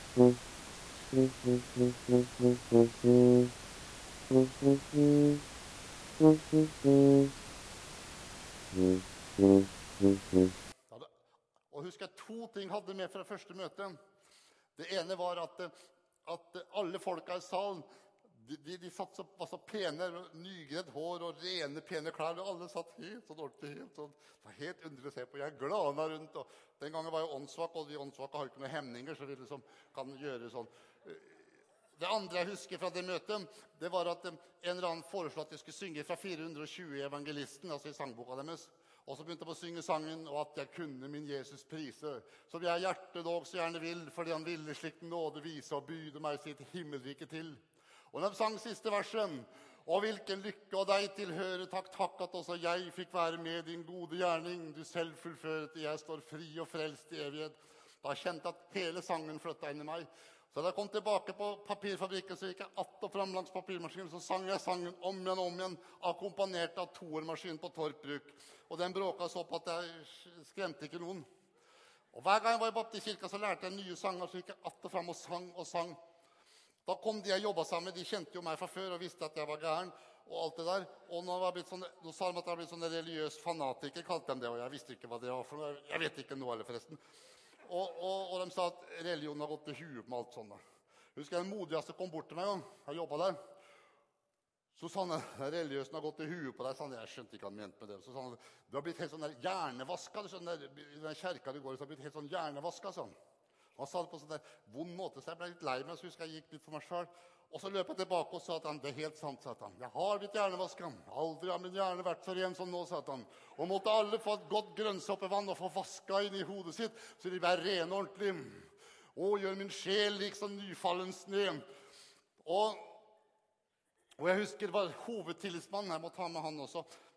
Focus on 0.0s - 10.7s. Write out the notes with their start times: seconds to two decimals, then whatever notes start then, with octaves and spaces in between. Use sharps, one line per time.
0.18 B2
1.14 C3
1.45 B2
1.77 B2
2.09 B2
2.41 B2
2.72 A#2
3.04 B2
4.31 C3
4.63 C#3
4.95 D3
6.22 D#3
6.53 D#3
6.85 C#3
8.75 F#2
9.38 G2
10.02 G2
10.34 F#2